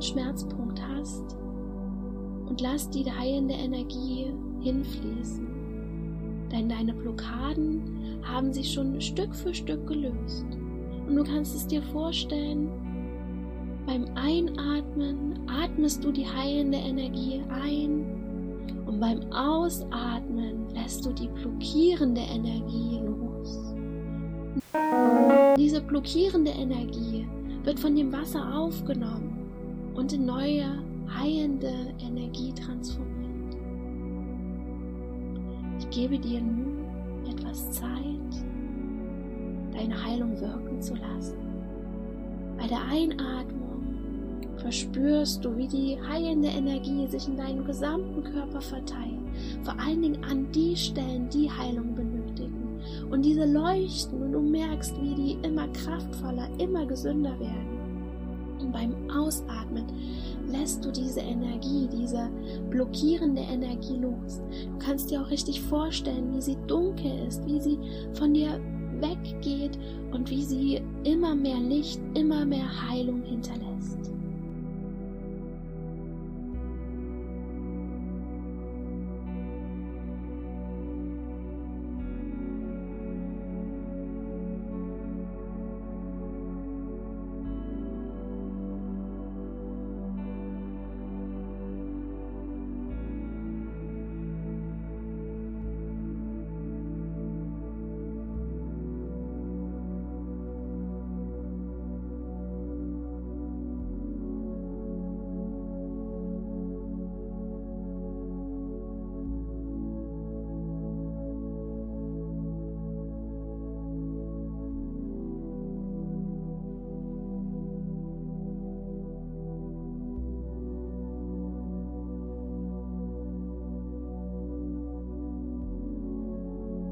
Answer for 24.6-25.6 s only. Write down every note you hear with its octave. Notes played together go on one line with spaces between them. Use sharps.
D#4
B3
A#3
C#4
C#4